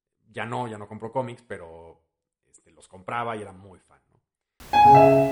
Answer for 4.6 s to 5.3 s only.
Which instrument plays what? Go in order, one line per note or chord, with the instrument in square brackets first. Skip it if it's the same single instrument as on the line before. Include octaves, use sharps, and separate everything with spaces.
[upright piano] G#5
C#3
E5